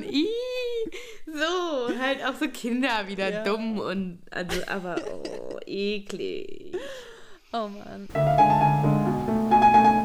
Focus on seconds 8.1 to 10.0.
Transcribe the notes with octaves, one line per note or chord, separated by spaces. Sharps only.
D2 E5
F5
D3 G#3 G#5
A5
D2 G#5
D3 G#3
B2
A3
B2 G#5
G#5
A3 G#5
G#5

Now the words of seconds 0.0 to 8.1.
Ih. So, halt auch so Kinder wieder Ja. dumm und also, aber oh, eklig. Oh Mann.